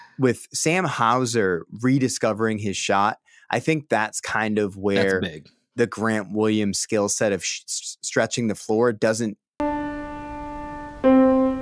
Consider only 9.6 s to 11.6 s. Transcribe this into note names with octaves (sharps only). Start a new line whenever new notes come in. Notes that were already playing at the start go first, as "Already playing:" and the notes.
Already playing: D4
C4